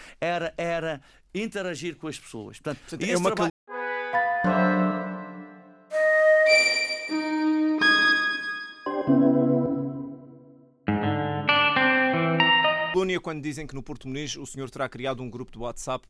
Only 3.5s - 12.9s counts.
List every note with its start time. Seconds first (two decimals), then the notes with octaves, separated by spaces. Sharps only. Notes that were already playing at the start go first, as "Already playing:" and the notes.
3.70 B3 G#4 B4
4.13 F5 B5 A6
4.44 D3 F#3 A#3 G4 C5 E5
5.92 D#5
6.49 D7
7.10 D#4
7.80 D#6 G#6
8.86 D4 G4 C5 C6
9.07 C#3 B3 C#4 E4
10.88 G#2
11.03 D3
11.49 D4
11.76 C4
12.14 E3
12.40 A#5
12.64 D#5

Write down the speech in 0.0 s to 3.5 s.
era, era interagir com as pessoas. Portanto, Portanto é uma trabalho...